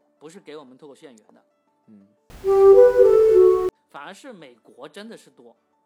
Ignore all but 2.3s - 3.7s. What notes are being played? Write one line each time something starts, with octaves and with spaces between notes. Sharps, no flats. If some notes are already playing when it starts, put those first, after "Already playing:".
G4
B4
G4
A4
G4
F#4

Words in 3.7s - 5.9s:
反而是美国真的是多，